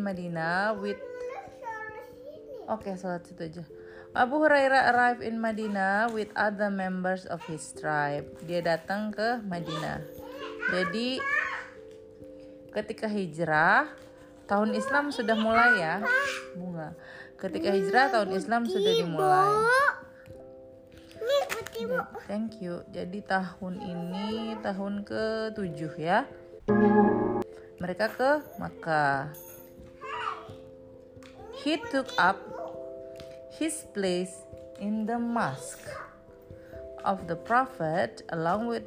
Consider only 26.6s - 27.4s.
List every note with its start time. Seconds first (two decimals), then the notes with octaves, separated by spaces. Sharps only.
26.68 A#2 G#3 G#4
27.01 F#3 D#4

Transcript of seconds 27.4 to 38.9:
Mereka ke Makkah. He took up his place in the mosque of the Prophet along with